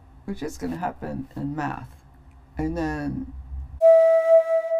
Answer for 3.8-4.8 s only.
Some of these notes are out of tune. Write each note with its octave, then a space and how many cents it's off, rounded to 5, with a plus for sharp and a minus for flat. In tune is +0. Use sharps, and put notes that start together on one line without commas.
E5 -15